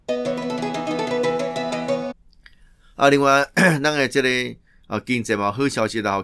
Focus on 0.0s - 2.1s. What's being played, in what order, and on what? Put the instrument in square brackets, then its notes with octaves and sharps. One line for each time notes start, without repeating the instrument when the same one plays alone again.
[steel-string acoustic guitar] B3 D#5
E3 C#5
B4
B3
A4
E3 G#4
E3 D#4
D#4
B3
A4
E3 B4
E3 B4
E3 C#5
B3 E5
E3 D#5
B3 C#5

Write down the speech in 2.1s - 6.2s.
啊，另外那个这里。啊，经济嘛好消息啦！